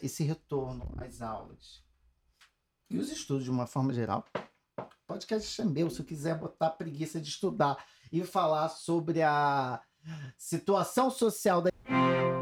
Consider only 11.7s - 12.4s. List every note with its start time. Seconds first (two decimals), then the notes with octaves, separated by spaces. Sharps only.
11.87 C3 F3 C4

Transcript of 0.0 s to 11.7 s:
esse retorno às aulas. E os estudos de uma forma geral. Podcast meu, se eu quiser botar preguiça de estudar e falar sobre a situação social da